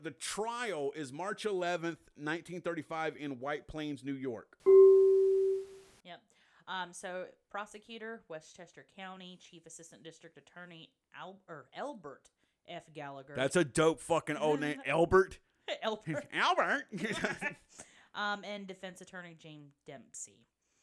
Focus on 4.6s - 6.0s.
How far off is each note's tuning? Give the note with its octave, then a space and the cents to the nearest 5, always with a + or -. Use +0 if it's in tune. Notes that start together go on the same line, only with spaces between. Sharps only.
G4 -30